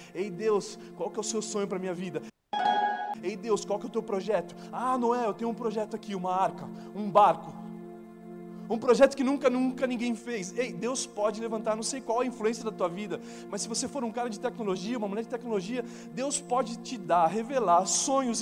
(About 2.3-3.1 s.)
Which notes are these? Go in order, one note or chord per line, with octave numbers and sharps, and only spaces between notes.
G#5
F#5
G#5